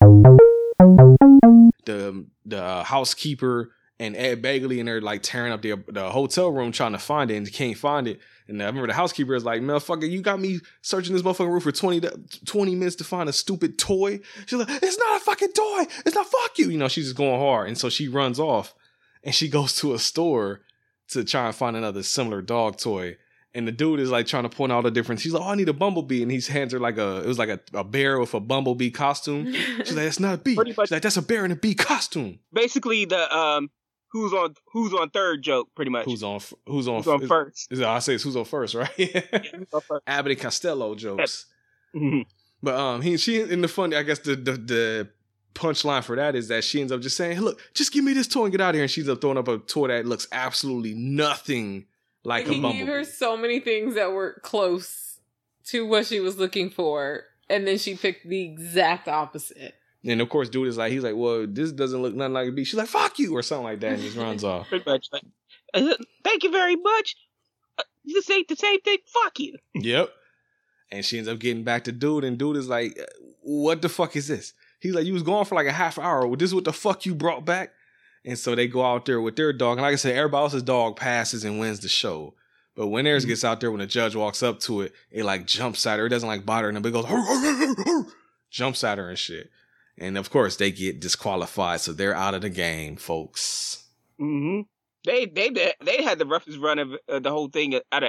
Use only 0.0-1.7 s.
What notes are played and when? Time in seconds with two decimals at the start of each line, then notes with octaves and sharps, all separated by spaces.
0.01 G#2
0.25 C3
0.39 A#4
0.80 F#3
0.98 C3
1.21 C#4
1.43 A#3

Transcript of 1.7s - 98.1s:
the the uh, housekeeper and Ed Begley, and they're like tearing up the the hotel room trying to find it, and can't find it. And I remember the housekeeper is like, "Motherfucker, you got me searching this motherfucking room for 20, to- 20 minutes to find a stupid toy." She's like, "It's not a fucking toy. It's not fuck you." You know, she's just going hard, and so she runs off, and she goes to a store to try and find another similar dog toy. And the dude is like trying to point out the difference. He's like, "Oh, I need a bumblebee," and he hands her like a it was like a, a bear with a bumblebee costume. She's like, "That's not a bee." She's like, "That's a bear in a bee costume." Basically, the um, who's on who's on third joke, pretty much. Who's on? Who's on? Who's on is- first? Is, I say it's who's on first, right? Who's on first? Abbott and Costello jokes. Mhm. But um, he she in the funny, I guess the the, the punchline for that is that she ends up just saying, hey, "Look, just give me this toy and get out of here." And she's up throwing up a toy that looks absolutely nothing like a he gave her so many things that were close to what she was looking for, and then she picked the exact opposite. And of course, dude is like, he's like, "Well, this doesn't look nothing like a bee." She's like, "Fuck you" or something like that, and just runs off. Pretty much. Like, uh, thank you very much. Uh, this ain't the same thing. Fuck you. Yep. And she ends up getting back to dude, and dude is like, "What the fuck is this?" He's like, "You was gone for like a half hour. Well, this is what the fuck you brought back." And so they go out there with their dog, and like I said, everybody else's dog passes and wins the show. But when theirs gets out there, when the judge walks up to it, it like jumps at her. It doesn't like bother her, and it goes "Hur, hur, hur, hur, hur," jumps at her and shit. And of course, they get disqualified, so they're out of the game, folks. Mm-hmm. They they they they had the roughest run of uh, the whole thing out of